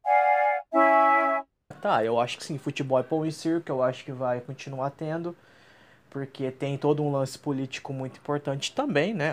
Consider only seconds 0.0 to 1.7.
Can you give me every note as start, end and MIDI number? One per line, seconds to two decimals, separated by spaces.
0.04 0.55 74
0.04 0.55 77
0.04 0.55 78
0.04 0.55 80
0.72 1.37 61
0.72 1.37 64
0.72 1.37 76
0.72 1.37 80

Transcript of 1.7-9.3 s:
Tá, eu acho que sim, futebol é pão e circo, eu acho que vai continuar tendo, porque tem todo um lance político muito importante também, né?